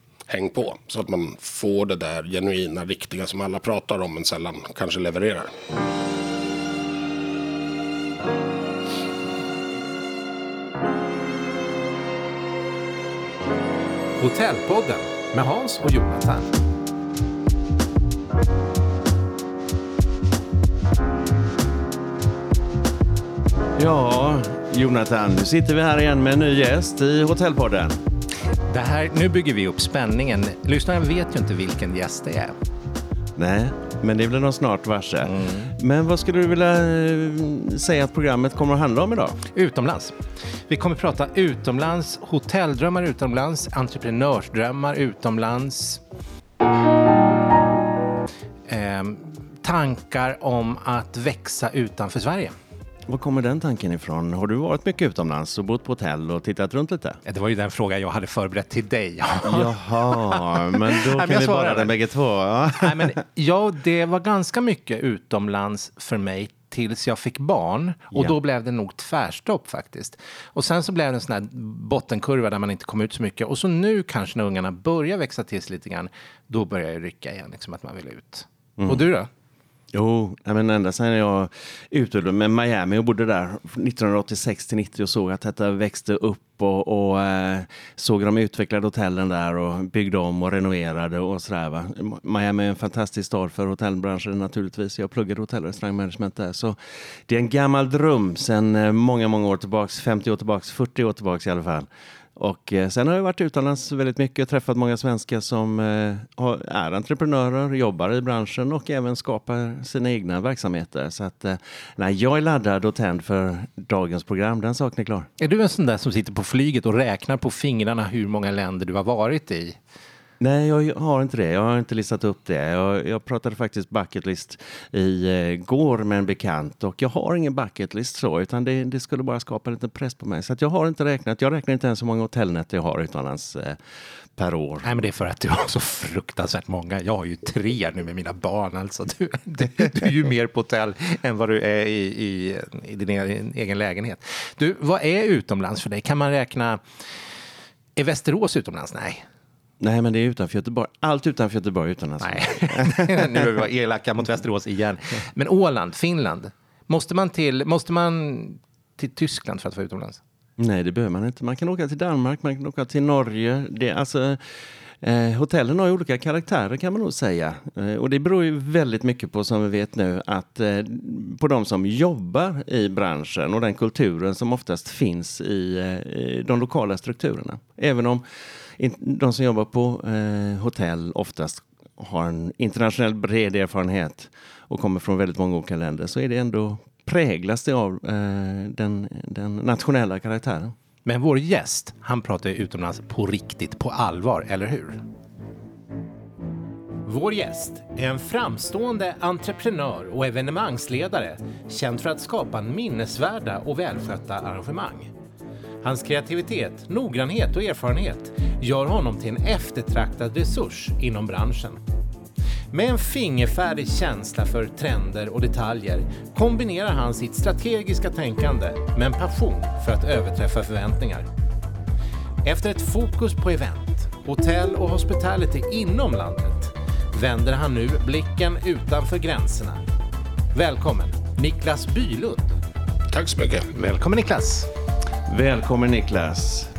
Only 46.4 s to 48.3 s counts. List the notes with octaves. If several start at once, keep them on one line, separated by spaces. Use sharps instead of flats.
A#2 F#5 G#5
D#4
G3 G5 A5
G3
D#4 G#5 A#5
A#2
B3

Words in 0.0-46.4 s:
häng på. Så att man får det där genuina, riktiga som alla pratar om men sällan kanske levererar. Hotellpodden med Hans och Jonathan. Ja, Jonathan, nu sitter vi här igen med en ny gäst i Hotellpodden. Det här, nu bygger vi upp spänningen. Lyssnaren vet ju inte vilken gäst det är. Nej, men det blir de snart varse. Men vad skulle du vilja eh, säga att programmet kommer att handla om idag? Utomlands. Vi kommer prata utomlands, hotelldrömmar utomlands, entreprenörsdrömmar utomlands,